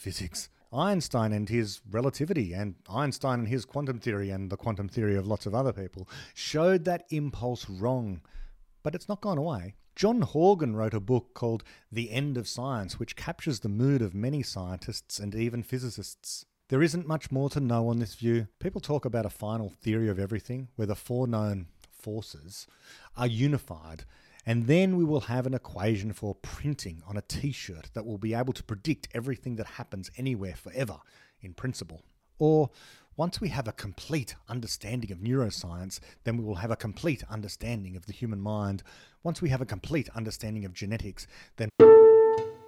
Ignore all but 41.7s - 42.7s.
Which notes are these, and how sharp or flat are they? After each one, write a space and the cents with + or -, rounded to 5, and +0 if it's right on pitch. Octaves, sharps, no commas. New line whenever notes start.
A4 +15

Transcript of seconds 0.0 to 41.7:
physics. Einstein and his relativity, and Einstein and his quantum theory, and the quantum theory of lots of other people, showed that impulse wrong. But it's not gone away. John Horgan wrote a book called The End of Science, which captures the mood of many scientists and even physicists. There isn't much more to know on this view. People talk about a final theory of everything, where the four known forces are unified, and then we will have an equation for printing on a t shirt that will be able to predict everything that happens anywhere forever, in principle. Or once we have a complete understanding of neuroscience, then we will have a complete understanding of the human mind. Once we have a complete understanding of genetics, then